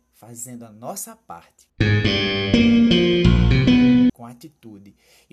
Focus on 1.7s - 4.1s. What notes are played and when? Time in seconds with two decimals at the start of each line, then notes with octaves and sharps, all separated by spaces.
1.80 G#2
2.04 G2
2.54 A#3
2.91 F3
3.24 A#1
3.50 C3
3.67 B3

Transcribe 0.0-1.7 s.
fazendo a nossa parte,